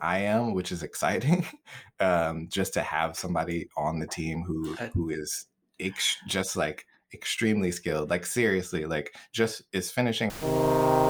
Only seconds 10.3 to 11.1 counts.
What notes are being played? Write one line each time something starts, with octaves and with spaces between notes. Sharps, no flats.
C3 D#3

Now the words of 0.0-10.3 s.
I am, which is exciting. um, just to have somebody on the team who who is ex- just like extremely skilled like seriously like just is finishing